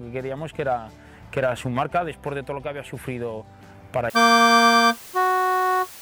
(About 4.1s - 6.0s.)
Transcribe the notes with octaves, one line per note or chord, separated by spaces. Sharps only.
A#3 D6 G6
F#4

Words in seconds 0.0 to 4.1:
que queríamos, que era, que era su marca, después de todo lo que había sufrido para